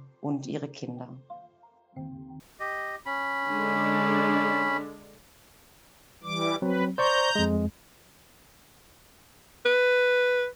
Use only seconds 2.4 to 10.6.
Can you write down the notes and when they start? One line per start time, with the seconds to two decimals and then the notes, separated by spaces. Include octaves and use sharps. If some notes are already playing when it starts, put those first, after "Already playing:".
2.60 G4 D#5
3.06 C#4 B5
3.49 D3 G#3 D4
6.23 E3 G3 D6
6.62 F#3 C4 B4
6.98 C5 D5 A#5 C#6 G6
7.35 F2 G#3
9.66 B4